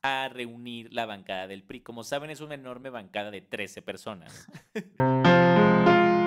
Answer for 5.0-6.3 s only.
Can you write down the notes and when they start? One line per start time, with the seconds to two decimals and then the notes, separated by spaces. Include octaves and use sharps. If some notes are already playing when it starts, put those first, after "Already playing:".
Already playing: C3
5.25 F3
5.56 G#3
5.86 F4